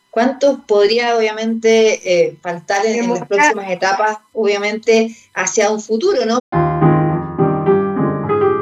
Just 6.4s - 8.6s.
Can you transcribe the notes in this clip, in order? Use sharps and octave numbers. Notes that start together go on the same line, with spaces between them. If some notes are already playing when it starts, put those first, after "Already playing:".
D#2 F4
D#3 G#3 C4
F2
C3 D#3 G3
G2 G4
D3 G#3 C4
G#2
G#4
G4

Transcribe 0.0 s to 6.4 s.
cuánto podría obviamente eh, faltar en, las próximas etapas, obviamente hacia un futuro, ¿no?